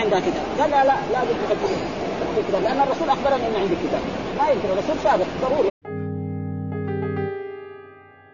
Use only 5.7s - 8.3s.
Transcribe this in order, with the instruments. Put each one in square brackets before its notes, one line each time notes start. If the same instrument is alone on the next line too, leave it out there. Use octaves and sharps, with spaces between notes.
[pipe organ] G2 D#3 G3 C4 [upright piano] G#4
[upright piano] G#4
G4
G#4
G4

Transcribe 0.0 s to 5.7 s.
عندها كتاب قال لا لا لازم الكتاب لأن الرسول اخبرني ان عندي كتاب ما يمكن الرسول صادق ضروري